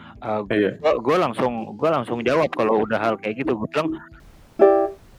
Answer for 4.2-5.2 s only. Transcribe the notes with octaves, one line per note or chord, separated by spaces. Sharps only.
E4 G4 D5